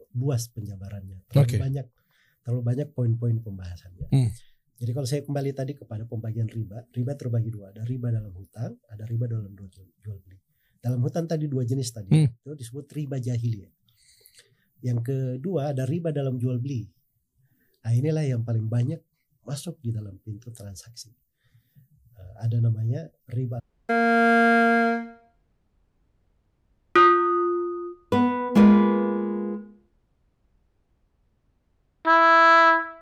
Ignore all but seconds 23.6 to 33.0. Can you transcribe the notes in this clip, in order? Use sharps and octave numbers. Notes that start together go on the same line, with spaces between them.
A#3
F4 D#6 F#6
B3 B4
G#3 A#3 F4 B4
E4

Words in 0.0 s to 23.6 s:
luas penjabarannya. Terlalu Oke. banyak terlalu banyak poin-poin pembahasannya. Hmm. Jadi kalau saya kembali tadi kepada pembagian riba, riba terbagi dua. Ada riba dalam hutang, ada riba dalam jual, jual beli. Dalam hutang tadi dua jenis tadi. Hmm. Itu disebut riba jahiliyah. Yang kedua ada riba dalam jual beli. Nah inilah yang paling banyak masuk di dalam pintu transaksi. Eh, ada namanya riba